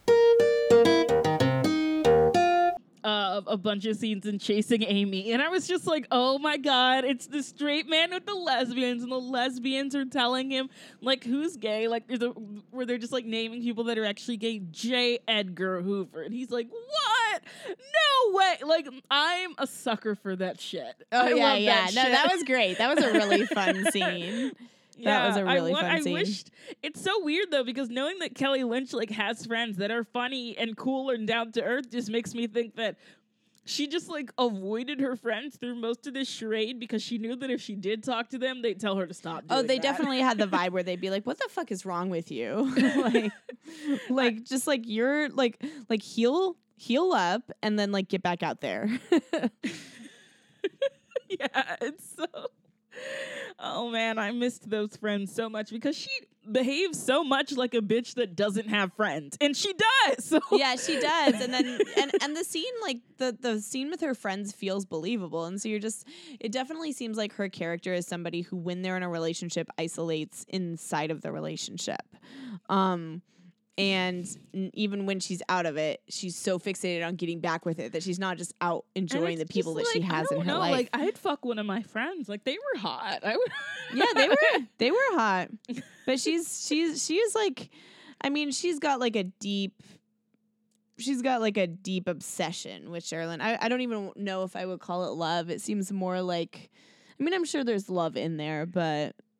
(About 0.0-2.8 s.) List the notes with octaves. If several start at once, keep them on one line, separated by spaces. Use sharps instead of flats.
A#4
D5
A#3
E4
D#2
D#3
C3
D#4
D#2
F4